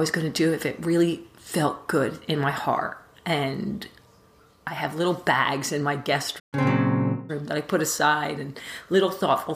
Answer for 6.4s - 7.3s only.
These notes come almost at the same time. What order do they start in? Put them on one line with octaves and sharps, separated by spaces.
C#3 C4 A#2 F#3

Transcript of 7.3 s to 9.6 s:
room that I put aside and little thoughtful